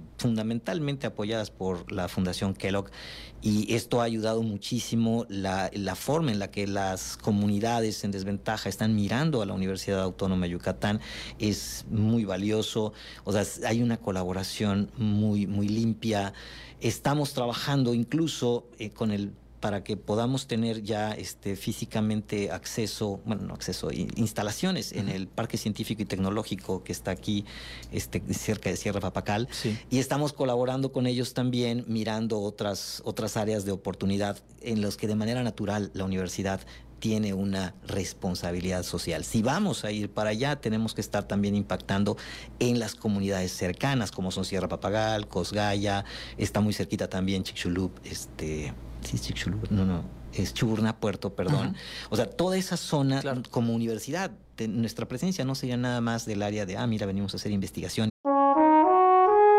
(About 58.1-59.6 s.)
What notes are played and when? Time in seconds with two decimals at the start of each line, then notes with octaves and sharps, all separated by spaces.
58.25 C#4
58.55 D#4
58.84 F#4
59.27 G#4